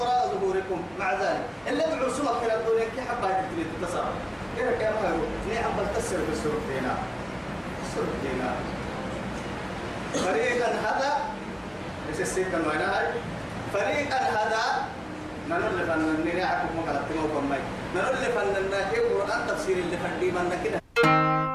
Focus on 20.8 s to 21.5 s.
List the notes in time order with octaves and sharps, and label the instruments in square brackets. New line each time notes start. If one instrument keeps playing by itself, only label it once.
[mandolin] A#3
[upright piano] D#3 [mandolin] C4